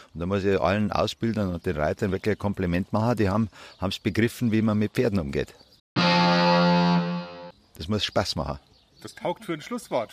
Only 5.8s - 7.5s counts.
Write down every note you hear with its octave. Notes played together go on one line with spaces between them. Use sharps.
F3 C4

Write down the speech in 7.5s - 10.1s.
Das muss Spaß machen. Das taugt für ein Schlusswort.